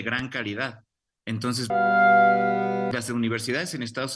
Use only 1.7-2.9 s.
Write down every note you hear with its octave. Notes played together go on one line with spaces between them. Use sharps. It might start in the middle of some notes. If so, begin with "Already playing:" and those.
Already playing: B2 G3 B3 F5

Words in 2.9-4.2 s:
las universidades en Estados